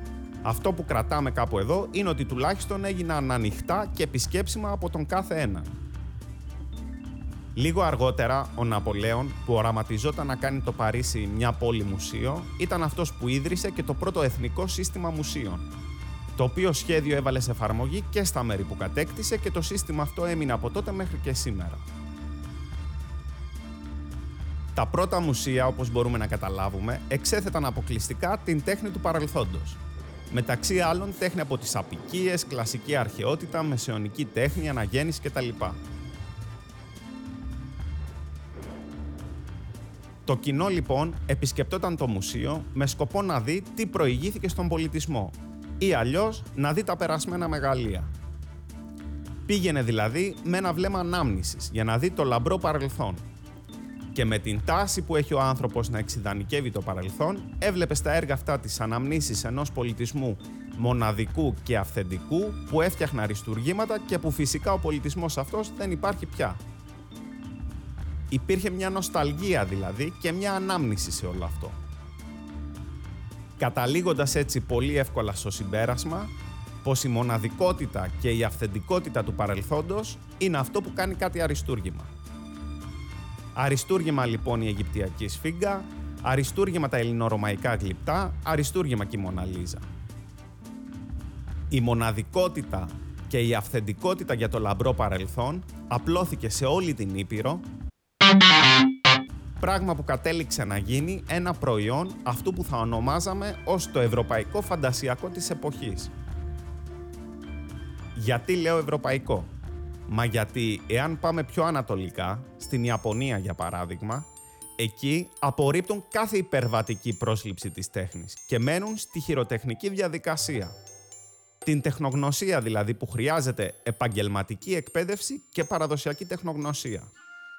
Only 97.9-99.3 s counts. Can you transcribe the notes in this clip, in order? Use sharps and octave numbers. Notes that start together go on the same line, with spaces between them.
G3
F#3
D#3
C3
C3